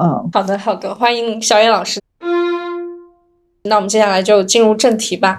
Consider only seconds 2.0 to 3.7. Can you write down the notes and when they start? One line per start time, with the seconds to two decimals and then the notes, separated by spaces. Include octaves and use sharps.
2.23 F4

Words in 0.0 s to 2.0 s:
嗯，好的，好的，欢迎小野老师。